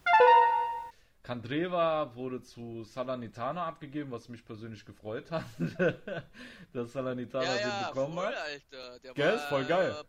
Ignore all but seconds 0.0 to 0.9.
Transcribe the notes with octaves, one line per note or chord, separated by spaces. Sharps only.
F5
A5
B4
A#5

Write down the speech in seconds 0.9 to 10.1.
Kandreva wurde zu Salernitana abgegeben, was mich persönlich gefreut hat, dass Salernitana ja, den bekommen voll, hat. Alter. Der Gell, war, voll geil.